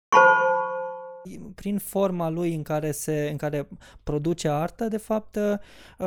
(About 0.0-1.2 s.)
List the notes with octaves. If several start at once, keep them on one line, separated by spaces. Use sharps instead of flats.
C5 A5 B5 C#6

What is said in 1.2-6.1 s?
prin forma lui în care, se, în care produce artă, de fapt